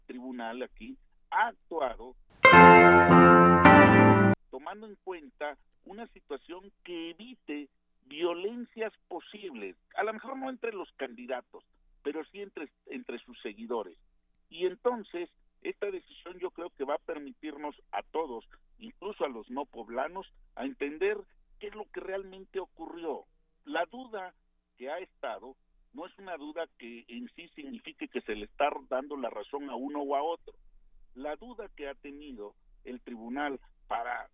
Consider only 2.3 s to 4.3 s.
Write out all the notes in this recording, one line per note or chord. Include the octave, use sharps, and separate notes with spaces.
C5
F2 F3 C4 F4 A4
F2 F3 C4
A2 G3 C4 D4 G4